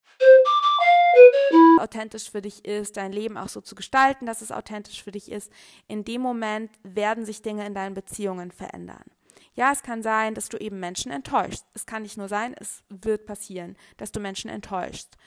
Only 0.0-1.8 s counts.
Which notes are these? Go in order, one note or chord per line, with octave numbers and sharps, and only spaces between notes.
C5
D6
D6
F5
B4
C#5
E4